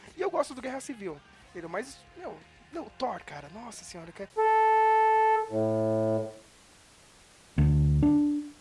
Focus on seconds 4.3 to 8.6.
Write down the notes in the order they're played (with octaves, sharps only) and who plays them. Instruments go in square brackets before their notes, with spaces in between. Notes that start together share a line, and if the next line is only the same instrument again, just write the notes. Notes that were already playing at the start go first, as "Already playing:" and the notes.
[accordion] A4
A2
[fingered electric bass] D2
D4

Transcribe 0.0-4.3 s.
E eu gosto do Guerra Civil, entendeu? Mas, meu, meu, Thor, cara, nossa senhora,